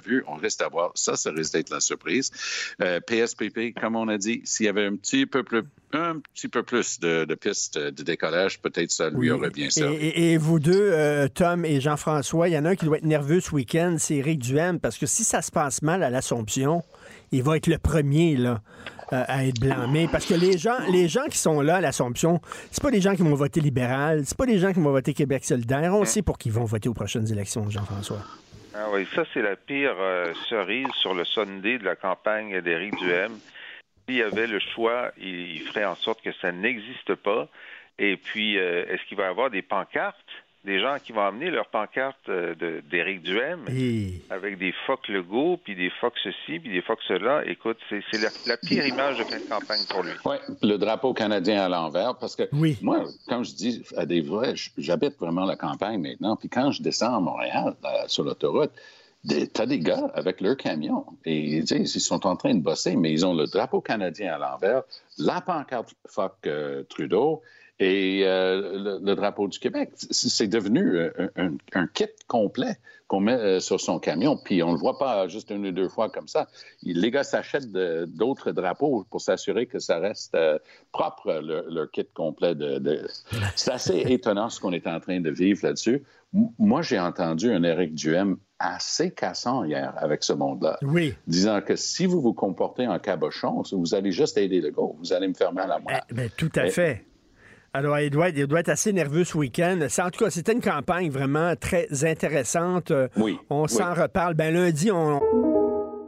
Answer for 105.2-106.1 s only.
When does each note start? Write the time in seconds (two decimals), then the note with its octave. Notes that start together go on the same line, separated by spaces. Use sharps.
105.21 A4
105.32 B3
105.43 D#4
105.54 G#4